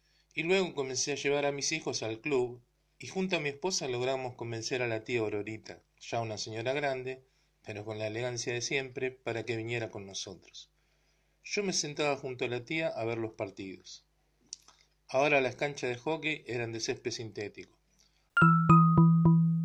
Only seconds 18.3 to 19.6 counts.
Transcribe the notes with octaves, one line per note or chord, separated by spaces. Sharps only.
F6
E3 E6
E3 D#6
E3
E3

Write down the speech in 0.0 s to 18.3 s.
y luego comencé a llevar a mis hijos al club y junto a mi esposa logramos convencer a la tía Aurorita, ya una señora grande, pero con la elegancia de siempre, para que viniera con nosotros. Yo me sentaba junto a la tía a ver los partidos. Ahora las canchas de hockey eran de césped sintético,